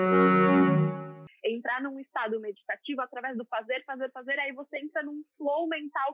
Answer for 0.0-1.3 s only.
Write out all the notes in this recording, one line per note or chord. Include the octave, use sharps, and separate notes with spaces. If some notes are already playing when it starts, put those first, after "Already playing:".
Already playing: F#3
C#4 F#4 A#4
D#3
G#3 C#4
D#3